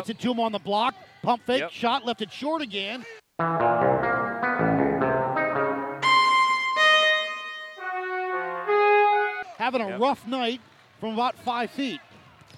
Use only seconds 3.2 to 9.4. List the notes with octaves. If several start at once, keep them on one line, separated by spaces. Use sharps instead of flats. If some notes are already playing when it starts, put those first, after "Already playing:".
E3
A#2
C2
A#3
B3
A1
C#2
C3
D#4
C#3
C6
D#5
F#4
F3
G#4
F#5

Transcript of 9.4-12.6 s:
Having a Yep. rough night from about five feet.